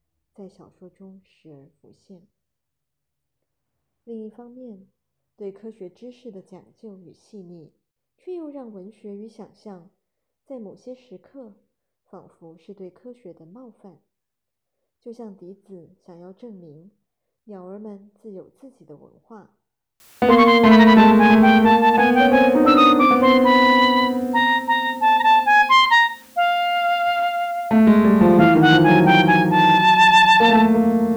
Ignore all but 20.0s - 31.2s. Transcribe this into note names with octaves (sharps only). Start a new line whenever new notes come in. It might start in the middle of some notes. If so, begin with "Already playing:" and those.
B3
A#3 C6
C#6
C6
A3 C6
B5
A#5
B5
G#3 A5
G#5
A3
G5
A#3 A5
A5
A5
B3 G#5
C#4 G5
C4 G#5
D#4
D4 E6
D#6
C4 D6
B3
C4 C6
B5
A#5
A#5
A5
A#5
A5
G#5
C6
A#5
F5
A3
G#3
G3
F3
E3 F5
D#3
F#5
F3
F#3 G#5
F#3 G5
G#5
A5
A#3
A3
A#3
A#3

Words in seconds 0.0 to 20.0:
在小说中时而浮现。另一方面，对科学知识的讲究与细腻，却又让文学与想象在某些时刻。仿佛是对科学的冒犯，就像笛子想要证明鸟儿们自有自己的文化，